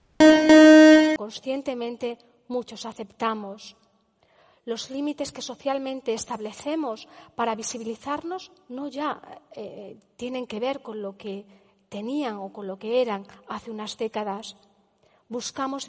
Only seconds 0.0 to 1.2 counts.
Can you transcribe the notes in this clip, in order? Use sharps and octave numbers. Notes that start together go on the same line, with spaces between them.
D#4
D#4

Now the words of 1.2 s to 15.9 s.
conscientemente muchos aceptamos. Los límites que socialmente establecemos para visibilizarnos no ya eh, tienen que ver con lo que tenían o con lo que eran hace unas décadas. Buscamos